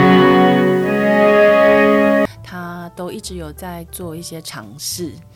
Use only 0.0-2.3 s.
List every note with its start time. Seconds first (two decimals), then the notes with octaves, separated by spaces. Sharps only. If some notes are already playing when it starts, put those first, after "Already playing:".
Already playing: C#3 F#3 B3 F#4
0.84 G#3 C#4 G#4 D#5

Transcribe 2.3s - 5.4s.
它都一直有在做一些尝试。